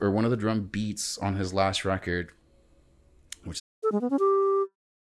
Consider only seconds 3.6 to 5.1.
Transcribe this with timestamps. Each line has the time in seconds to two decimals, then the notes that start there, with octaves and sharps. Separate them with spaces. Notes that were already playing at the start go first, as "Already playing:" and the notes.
3.83 A4
3.92 G#3
4.01 B3
4.10 C#4
4.19 G4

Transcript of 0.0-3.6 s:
or one of the drum beats on his last record, which